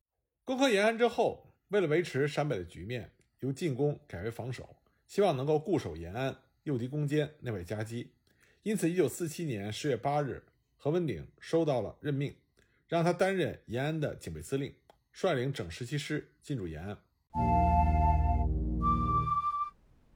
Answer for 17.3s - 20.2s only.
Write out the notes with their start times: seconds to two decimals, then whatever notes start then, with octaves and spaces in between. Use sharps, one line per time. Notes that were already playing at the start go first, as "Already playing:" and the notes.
17.34 A#1 D#2 F5 A5
18.81 D6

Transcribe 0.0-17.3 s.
攻克延安之后，为了维持陕北的局面，由进攻改为防守，希望能够固守延安，诱敌攻坚，内外夹击。因此，一九四七年十月八日，何文鼎收到了任命，让他担任延安的警备司令。率领整十七师进驻延安，